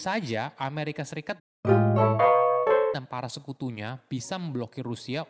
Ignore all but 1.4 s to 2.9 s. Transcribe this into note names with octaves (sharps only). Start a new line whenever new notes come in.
A2 G#3 F4 G4 D#5
E4 A4 C#5
B4 D#5 F5 A#5 C#6
A4 C5 C#5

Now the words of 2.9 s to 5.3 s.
dan para sekutunya bisa memblokir Rusia